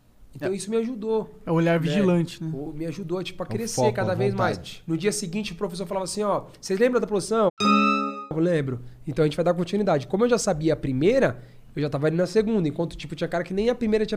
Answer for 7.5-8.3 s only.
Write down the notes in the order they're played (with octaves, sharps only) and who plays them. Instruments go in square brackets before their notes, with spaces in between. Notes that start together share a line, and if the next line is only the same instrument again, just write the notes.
[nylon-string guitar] G#3 C#4 [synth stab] D#6 [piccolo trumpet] E6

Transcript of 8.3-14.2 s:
Eu lembro. Então a gente vai dar continuidade. Como eu já sabia a primeira, eu já tava ali na segunda, enquanto, tipo, tinha cara que nem a primeira tinha